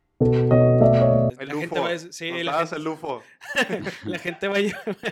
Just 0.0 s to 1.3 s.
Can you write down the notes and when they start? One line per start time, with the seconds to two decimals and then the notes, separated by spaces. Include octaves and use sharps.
0.20 B2 A4
0.51 B2 C#5 D#5
0.81 A3 D5 E5
1.01 C#5 D#5
1.12 A3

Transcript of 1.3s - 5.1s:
El la UFO. gente va a, sí, la Tostadas gente, el UFO. la gente va a llegar,